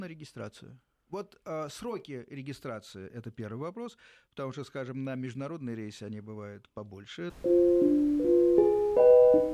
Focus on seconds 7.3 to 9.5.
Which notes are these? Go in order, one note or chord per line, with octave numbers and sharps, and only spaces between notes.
F4 C5
D4
F4 B4
G#4
B4 D#5 G5
D#4